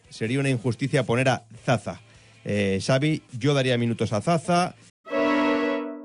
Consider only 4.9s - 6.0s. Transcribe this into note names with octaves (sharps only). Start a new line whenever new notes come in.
B3 D4 A#4 B4 C#5 E5